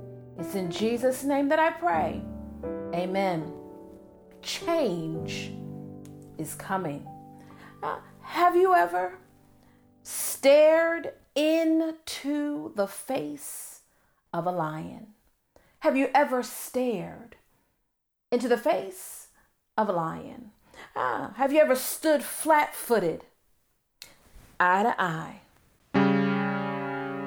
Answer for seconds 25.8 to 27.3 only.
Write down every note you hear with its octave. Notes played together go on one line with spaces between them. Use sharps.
C#3 G3 C#4